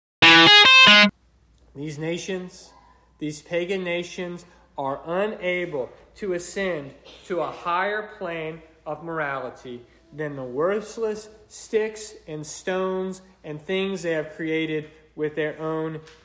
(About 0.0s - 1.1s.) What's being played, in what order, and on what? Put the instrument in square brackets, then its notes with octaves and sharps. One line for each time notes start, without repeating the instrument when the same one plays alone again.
[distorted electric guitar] E3
G#4
C5
G#3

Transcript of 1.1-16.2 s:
These nations, these pagan nations, are unable to ascend to a higher plane of morality than the worthless sticks and stones and things they have created with their own